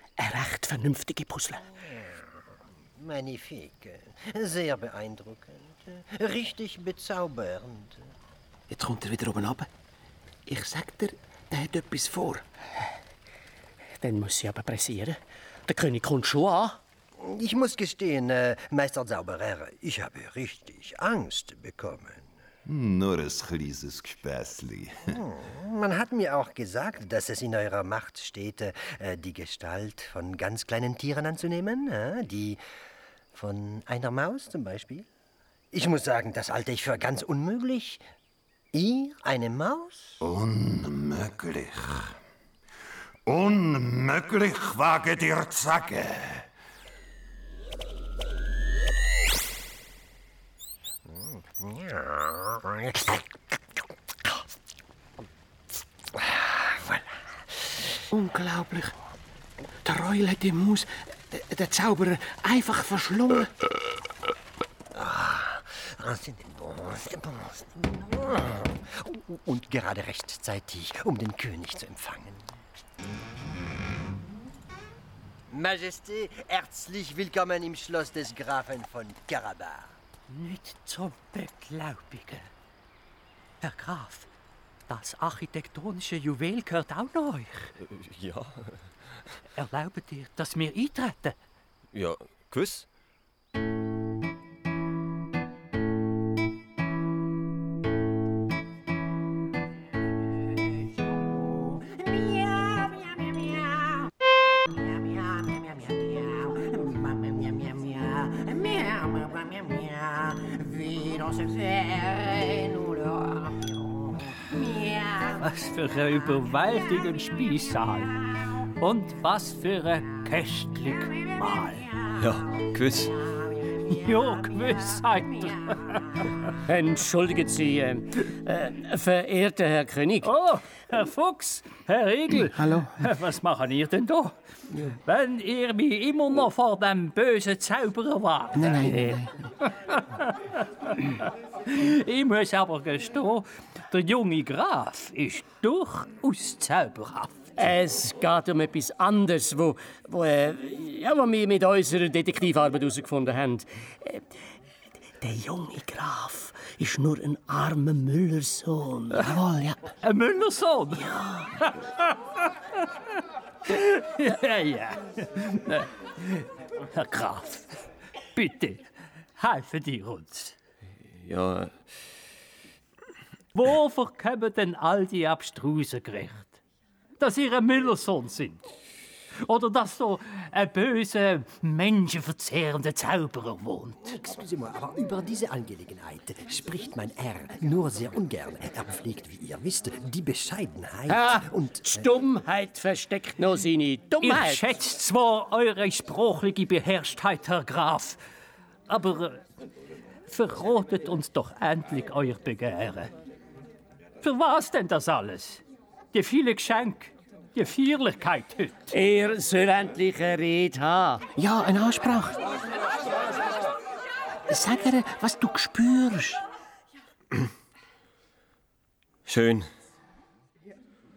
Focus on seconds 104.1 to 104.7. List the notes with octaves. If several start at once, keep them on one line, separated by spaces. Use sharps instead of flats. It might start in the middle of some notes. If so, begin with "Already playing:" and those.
C5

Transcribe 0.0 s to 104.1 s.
Eine recht vernünftige Puzzle. Magnifique. Sehr beeindruckend. Richtig bezaubernd. Jetzt kommt er wieder oben runter. Ich sag dir, der hat etwas vor. Dann muss sie aber pressieren. Der König kommt schon an. Ich muss gestehen, äh, Meister Zauberer, ich habe richtig Angst bekommen. Nur ein kleines Gespässli. Man hat mir auch gesagt, dass es in eurer Macht steht, äh, die Gestalt von ganz kleinen Tieren anzunehmen. äh, Die von einer Maus zum Beispiel. Ich muss sagen, das halte ich für ganz unmöglich. Ihr, eine Maus? Unmöglich. Unmöglich, wage dir zu sagen. Unglaublich. Der Royal hat die Maus, der Zauberer, einfach verschlungen. Und gerade rechtzeitig, um den König zu empfangen. Majesté, herzlich willkommen im Schloss des Grafen von Karabar. Nicht zum Beglaubigen. Herr Graf, das architektonische Juwel gehört auch noch euch. Ja, Erlaubt ihr, dass wir eintreten? ja, gewiss.